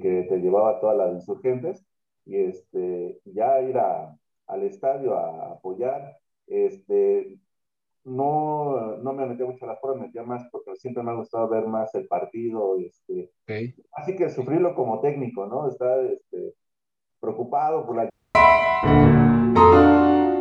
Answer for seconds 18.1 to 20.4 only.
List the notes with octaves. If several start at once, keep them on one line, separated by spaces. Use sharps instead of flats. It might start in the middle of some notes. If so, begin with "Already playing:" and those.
E5 F#5 B5 C6 B6 D7
D#1 D3 F#5
A#2 F#3
F2 A4 A#5 C6 D#6
D4 F4 F#4 F5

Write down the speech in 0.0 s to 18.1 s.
que te llevaba a todas las insurgentes, y este, ya ir al estadio a apoyar, este, no, no me metía mucho a las pruebas, me metía más porque siempre me ha gustado ver más el partido, este, así que sufrirlo como técnico, ¿no? Estar, este, preocupado por las